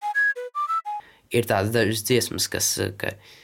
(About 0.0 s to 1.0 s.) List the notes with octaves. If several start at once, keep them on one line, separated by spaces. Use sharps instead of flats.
G#5
G#6
B4
D6
E6
G#5